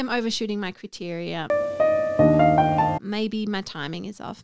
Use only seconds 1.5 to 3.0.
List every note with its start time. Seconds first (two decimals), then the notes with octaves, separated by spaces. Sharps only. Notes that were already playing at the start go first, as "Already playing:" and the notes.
Already playing: D5
1.80 D#5
2.19 D#2 D#3 A#3 D4 D#5
2.39 F5
2.58 G5
2.78 A5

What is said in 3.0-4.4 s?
Maybe my timing is off.